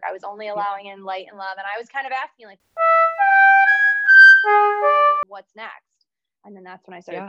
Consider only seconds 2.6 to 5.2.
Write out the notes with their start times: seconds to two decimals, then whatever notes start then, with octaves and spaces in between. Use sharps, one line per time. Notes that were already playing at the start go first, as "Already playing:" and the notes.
2.78 E5
3.20 G5
3.66 G#6
4.08 G6
4.46 G#4
4.83 D5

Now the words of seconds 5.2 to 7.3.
what's next? and then that's when I started yeah.